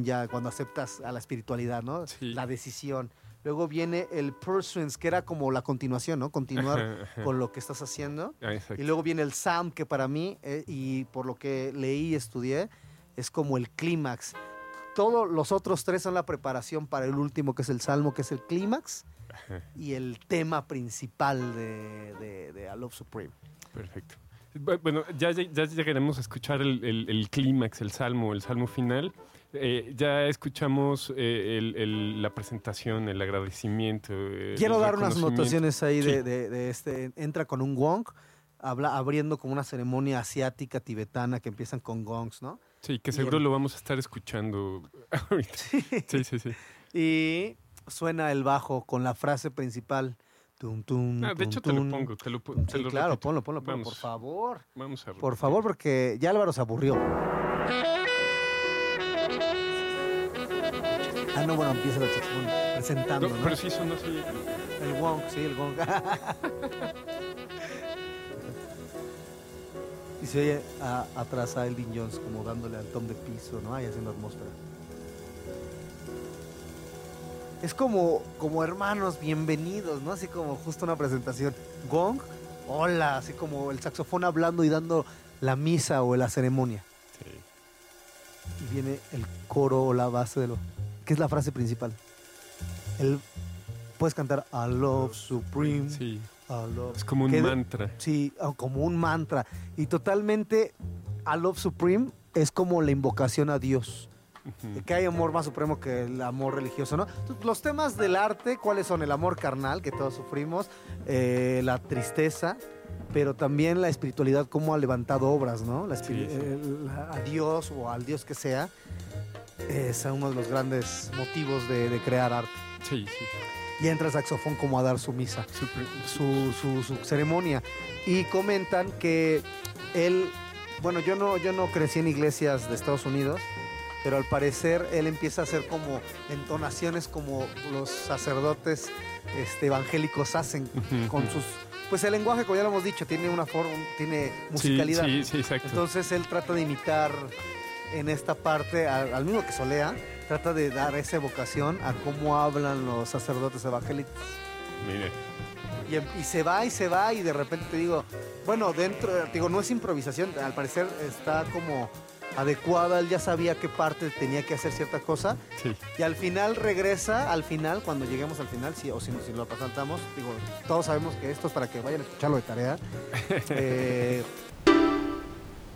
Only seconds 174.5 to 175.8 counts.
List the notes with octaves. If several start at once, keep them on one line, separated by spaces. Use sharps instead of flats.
D4 E4 G4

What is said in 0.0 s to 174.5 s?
ya cuando aceptas a la espiritualidad, ¿no? Sí. La decisión. Luego viene el pursuance, que era como la continuación, ¿no? Continuar Ajá, ajá. con lo que estás haciendo. Ah, exacto. Y luego viene el sound, que para mí, eh, y por lo que leí y estudié, es como el clímax. Todos los otros tres son la preparación para el último, que es el salmo, que es el clímax, y el tema principal de, de, de A Love Supreme. Perfecto. Bu- Bueno, ya, lleg- ya llegaremos a escuchar el, el- el clímax, el salmo, el salmo final. Eh, ya escuchamos eh, el- la presentación, el agradecimiento. eh, Quiero dar unas notaciones ahí de, Sí. de- de este. Entra con un gong, habla, abriendo como una ceremonia asiática, tibetana, que empiezan con gongs, ¿no? Sí, que seguro lo vamos a estar escuchando ahorita. Sí, sí, sí. Y suena el bajo con la frase principal. Tum, tum, Ah, de tum, hecho, te lo pongo. Te lo, te Sí, lo claro, repito. ponlo, ponlo, ponlo, Vamos. por favor. Vamos a Por favor, porque ya Álvaro se aburrió. Ah, no, bueno, empieza el saxofón presentando, No, ¿no? pero sí sonó así. El gong, sí, el gong. se oye a- atrás a Elvin Jones como dándole al tom de piso, ¿no? Ahí haciendo atmósfera. Es como, como hermanos, bienvenidos, ¿no? Así como justo una presentación. Gong, hola, así como el saxofón hablando y dando la misa o la ceremonia. Sí. Y viene el coro o la base de lo... que es la frase principal. El, puedes cantar I love supreme, Sí. Love... Es como un que mantra. Sí, o como un mantra. Y totalmente I love supreme es como la invocación a Dios. Que hay amor más supremo que el amor religioso, ¿no? Los temas del arte, ¿cuáles son? El amor carnal, que todos sufrimos, eh, la tristeza, pero también la espiritualidad, cómo ha levantado obras, ¿no? La espiri- Sí, sí. el- la- a Dios o al Dios que sea, es uno de los grandes motivos de, de crear arte. Sí, sí. Y entra el saxofón como a dar su misa su, su- su ceremonia. Y comentan que él, bueno, yo no, yo no crecí en iglesias de Estados Unidos, pero al parecer él empieza a hacer como entonaciones como los sacerdotes este, evangélicos hacen con sus... Pues el lenguaje, como ya lo hemos dicho, tiene una forma, tiene musicalidad. Sí, sí, sí, exacto. Entonces él trata de imitar en esta parte, al, al mismo que Solea, trata de dar esa evocación a cómo hablan los sacerdotes evangélicos. Mire. Y, em- y se va y se va y de repente te digo, bueno, dentro, digo, no es improvisación, al parecer está como adecuada, él ya sabía qué parte tenía que hacer cierta cosa Sí. y al final regresa, al final, cuando lleguemos al final, o si, si lo saltamos, digo, todos sabemos que esto es para que vayan a escucharlo de tarea. Eh,